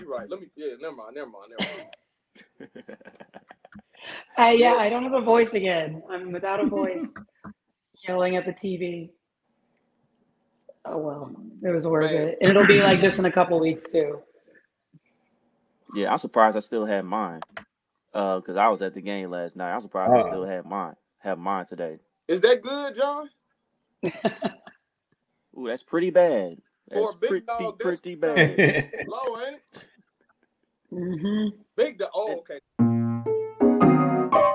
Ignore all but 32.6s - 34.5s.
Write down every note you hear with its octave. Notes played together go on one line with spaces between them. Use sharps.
A#2
A4
B3 C#4 D#4 G#4
D#3 F#3 B3 C4 F5 D#6
D5 D#5 G5 C6 C#6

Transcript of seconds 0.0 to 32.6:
You're right. Let me. Yeah. Never mind. Never mind. Never mind. I, yeah, I don't have a voice again. I'm without a voice, yelling at the TV. Oh well, it was worth Man. it, and it'll be like this in a couple weeks too. Yeah, I'm surprised I still had mine. Uh, because I was at the game last night. I'm surprised I Uh. still had mine. Have mine today. Is that good, John? Ooh, that's pretty bad. For That's a big pretty dog, pretty bad. Low, ain't it? hmm Big. The, oh, okay.